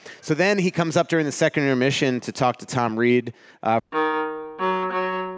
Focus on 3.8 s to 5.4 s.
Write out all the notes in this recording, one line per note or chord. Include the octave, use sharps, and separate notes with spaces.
D#3
F#3
F#3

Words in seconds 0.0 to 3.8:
So then he comes up during the second intermission to talk to Tom Reid uh,